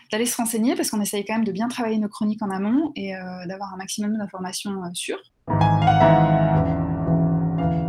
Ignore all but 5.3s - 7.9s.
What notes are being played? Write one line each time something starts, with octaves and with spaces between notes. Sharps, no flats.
G#1 G#2 E3
G#5
F5
F#5
G#1 G#2 E3 E5
E1 E2 C#3 E3
E1 E2 C#3 E3
E1 D2 C#3 E3 F5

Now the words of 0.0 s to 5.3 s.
d'aller se renseigner parce qu'on essaye quand même de bien travailler nos chroniques en amont et euh, d'avoir un maximum d'informations euh, sûres.